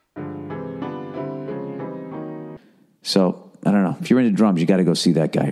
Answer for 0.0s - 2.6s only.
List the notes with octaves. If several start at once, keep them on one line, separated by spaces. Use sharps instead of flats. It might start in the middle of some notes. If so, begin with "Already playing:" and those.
G2 D3 F3 G#3
C3 E3 G#3 C4
D3 G3 B3 D4 F4
D3 G3 C4 E4
C#3 F3 G#3 C4
E3 G3 C4 D#4
D#3 F#3 A#3 D#4